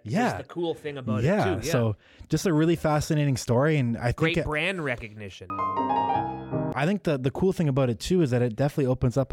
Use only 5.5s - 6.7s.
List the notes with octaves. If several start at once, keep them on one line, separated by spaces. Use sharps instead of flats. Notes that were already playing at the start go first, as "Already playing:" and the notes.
Already playing: G2 D#6
C6
G3 C4 A#5
G#5
A#5
G5
C2 G#5
C3 D#3 G3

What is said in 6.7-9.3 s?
I think the the cool thing about it too is that it definitely opens up